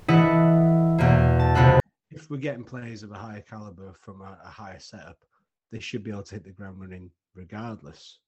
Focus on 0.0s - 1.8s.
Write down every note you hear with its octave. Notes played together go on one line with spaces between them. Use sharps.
E3 E4 A4 D#5 E5 F#5
E2 B2 A#3
A5
C#2 C3 B3 F4 A4 F#6